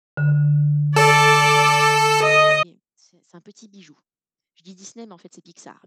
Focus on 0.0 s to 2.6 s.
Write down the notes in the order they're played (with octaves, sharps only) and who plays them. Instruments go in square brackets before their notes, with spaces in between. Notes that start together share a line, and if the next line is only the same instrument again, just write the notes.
[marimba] D3
[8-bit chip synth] A4 [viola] D5
[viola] D#5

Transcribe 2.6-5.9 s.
c'est un petit bijou. Je dis Disney, mais en fait, c'est Pixar.